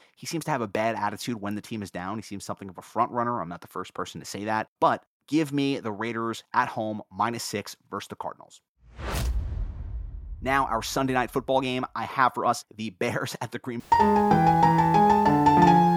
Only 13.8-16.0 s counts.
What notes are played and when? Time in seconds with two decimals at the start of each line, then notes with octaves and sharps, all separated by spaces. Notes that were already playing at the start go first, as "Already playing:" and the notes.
13.92 A#5
13.99 G#3 A5
14.16 G#5
14.31 E3 G5
14.47 G#5
14.62 E3 A#5
14.78 A5
14.94 G#3 G#5
15.10 A5
15.25 D3 A5
15.46 A5
15.57 F3 A5
15.67 G#5